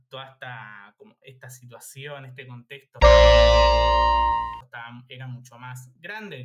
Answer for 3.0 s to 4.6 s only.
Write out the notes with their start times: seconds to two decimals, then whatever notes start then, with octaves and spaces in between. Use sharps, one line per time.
3.02 A#1 C5 D5 A#5 C6 D6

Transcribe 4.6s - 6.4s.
estaba- era mucho más grande